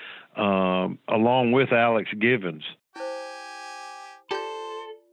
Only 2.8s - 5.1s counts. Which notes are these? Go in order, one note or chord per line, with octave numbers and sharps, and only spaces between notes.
E4 G4 C5 G#5
F4 G4 A4 C5 D5 G6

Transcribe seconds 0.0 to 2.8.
um, along with Alex Givens.